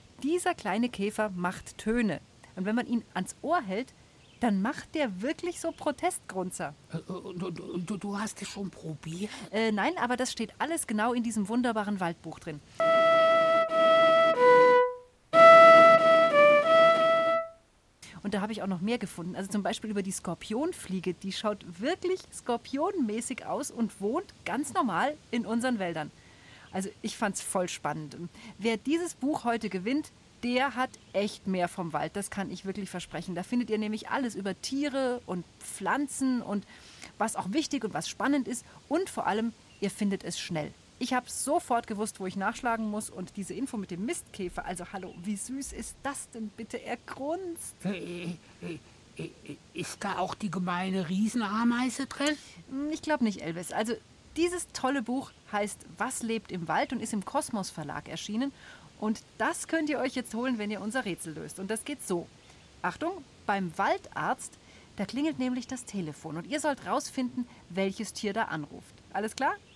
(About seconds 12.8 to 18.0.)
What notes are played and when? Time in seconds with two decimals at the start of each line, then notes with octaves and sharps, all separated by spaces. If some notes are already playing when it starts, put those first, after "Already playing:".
Already playing: E5
13.72 E5
14.38 B4
15.36 E5
16.01 E5
16.35 D5
16.66 E5
17.00 E5